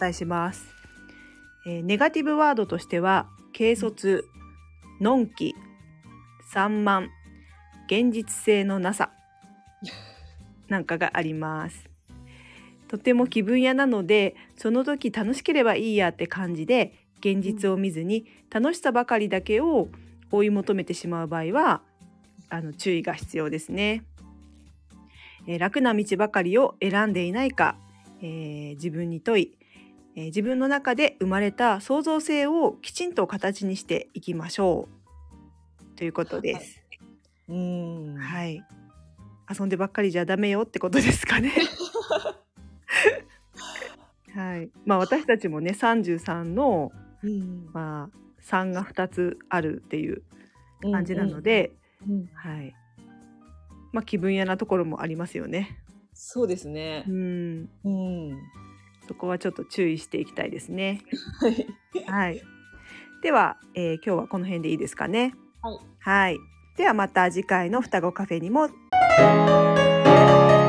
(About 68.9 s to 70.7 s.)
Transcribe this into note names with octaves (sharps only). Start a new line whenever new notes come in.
F#5
F5
E5
E3 G#3 C#4 D#5
D5
C#5
C#3 F3 G#3 C#4 D5
D#5
D5
D#5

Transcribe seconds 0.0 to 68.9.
伝えします、えーネガティブワードとしては軽率のんき散漫現実性のなさなんかがあります。とても気分屋なのでその時楽しければいいやって感じで現実を見ずに楽しさばかりだけを追い求めてしまう場合はあの注意が必要ですね。えー楽な道ばかりを選んでいないか、えー自分に問い、えー自分の中で生まれた創造性をきちんと形にしていきましょうということです。うんはい。遊んでばっかりじゃダメよってことですかね。はい。まあ私たちもね33の うんまあ3が2つあるっていう 感じなの、で、うんうんはい。まあ気分屋なところもありますよね。そうですねう。ん。うんそこはちょっと注意していきたいですね。はいはい。では、えー今日はこの辺でいいですかね。はい。はい。ではまた次回の双子カフェにも